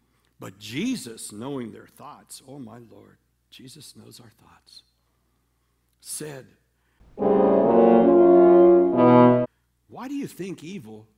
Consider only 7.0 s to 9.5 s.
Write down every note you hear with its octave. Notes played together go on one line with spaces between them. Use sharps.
D2 A2 C#3 G3 C4 G#4
F2 A#2 F#3 A#3
F#2 C#4 F4
B2 E3